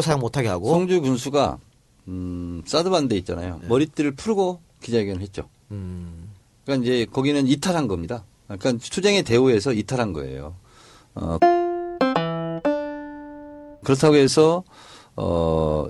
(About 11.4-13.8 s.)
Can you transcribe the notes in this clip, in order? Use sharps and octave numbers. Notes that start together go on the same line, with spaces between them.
F4
C4
E3
D4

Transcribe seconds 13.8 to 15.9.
그렇다고 해서 어,